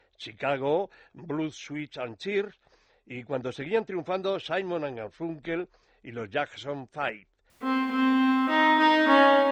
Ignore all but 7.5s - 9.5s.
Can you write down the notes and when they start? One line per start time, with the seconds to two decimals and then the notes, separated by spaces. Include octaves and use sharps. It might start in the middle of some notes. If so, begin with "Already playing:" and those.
7.62 C4
7.91 C4
8.49 D#4
8.79 D#4
9.08 C#4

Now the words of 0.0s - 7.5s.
Chicago, Blues Switch and Cheers, y cuando seguían triunfando Simon and Garfunkel y los Jackson Five.